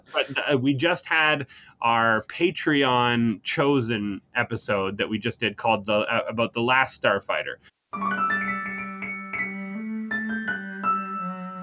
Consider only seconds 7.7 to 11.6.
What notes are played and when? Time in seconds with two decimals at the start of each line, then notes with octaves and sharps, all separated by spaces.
7.93 G3 D6
8.01 C#6
8.05 D6
8.11 F#6
8.17 E6
8.30 G3 A6
8.41 C#7
8.47 B6
8.66 G3 C#7
8.78 D7
9.02 C#7
9.33 C#7
9.38 G3 B6
9.75 A3
10.11 A3 A6
10.29 G6
10.48 G3 F#6
10.84 E6
11.20 F#3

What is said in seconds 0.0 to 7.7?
but uh, we just had our Patreon chosen episode that we just did called the uh, about the last Starfighter.